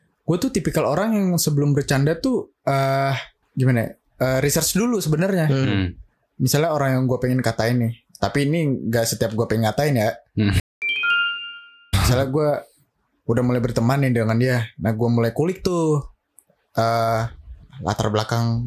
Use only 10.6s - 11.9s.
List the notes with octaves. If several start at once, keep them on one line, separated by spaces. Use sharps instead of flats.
D7
G7
D#7
F6
F7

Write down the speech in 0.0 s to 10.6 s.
Gue tuh tipikal orang yang sebelum bercanda tuh eh gimana ya? Eh, research dulu sebenarnya. Hmm. Hmm. Misalnya orang yang gue pengen katain nih. Tapi ini gak setiap gue pengen ngatain ya. Hmm.